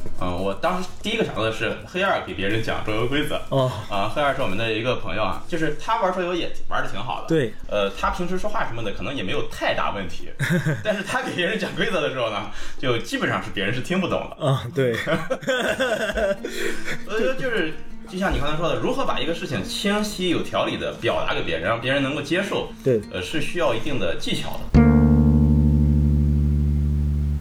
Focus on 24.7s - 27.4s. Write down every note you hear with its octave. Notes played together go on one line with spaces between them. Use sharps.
D2 A#3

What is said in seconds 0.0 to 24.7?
嗯，我当时第一个想到的是黑二给别人讲桌游规则。哦，啊，黑二是我们的一个朋友啊，就是他玩桌游也玩的挺好的。对，呃，他平时说话什么的可能也没有太大问题，但是他给别人讲规则的时候呢，就基本上是别人是听不懂的。啊，对，所以说就是，就像你刚才说的，如何把一个事情清晰有条理的表达给别人，让别人能够接受，对呃，是需要一定的技巧的。